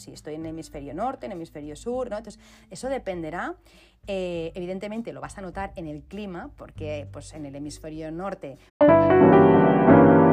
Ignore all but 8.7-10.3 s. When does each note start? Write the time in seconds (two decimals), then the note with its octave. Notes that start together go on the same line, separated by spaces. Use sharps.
8.81 D4
8.88 G1 E4
9.10 F#4
9.21 G2 E3 A#3 C#4
9.33 G4
9.54 G1
9.87 G2 E3 A#3 C#4